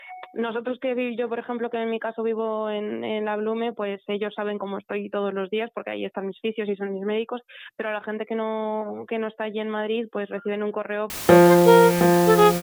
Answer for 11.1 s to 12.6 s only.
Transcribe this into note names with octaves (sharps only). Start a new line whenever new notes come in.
F3 C#5
C5
A#4
F3
A4
G#4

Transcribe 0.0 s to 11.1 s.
nosotros que yo, por ejemplo, que en mi caso vivo en, en la Blume, pues ellos saben cómo estoy todos los días, porque ahí están mis fisios y son mis médicos. Pero la gente que no que no está allí en Madrid, pues reciben un correo